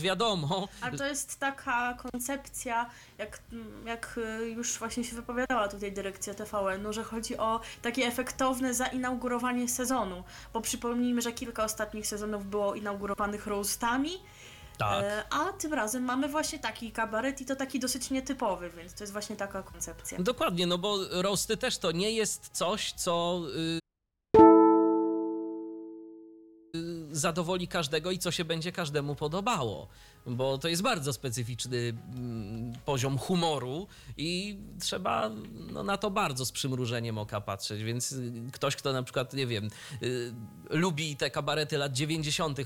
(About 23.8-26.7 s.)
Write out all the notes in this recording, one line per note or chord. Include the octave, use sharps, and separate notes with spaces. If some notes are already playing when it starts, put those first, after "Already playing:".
E4 A4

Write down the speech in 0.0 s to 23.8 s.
wiadomo, Ale to jest taka koncepcja, jak, jak y, już właśnie się wypowiadała tutaj dyrekcja TVN-u, że chodzi o takie efektowne zainaugurowanie sezonu. Bo przypomnijmy, że kilka ostatnich sezonów było inaugurowanych roastami, tak. e, a tym razem mamy właśnie taki kabaret i to taki dosyć nietypowy, więc to jest właśnie taka koncepcja. Dokładnie, no bo roasty też to nie jest coś, co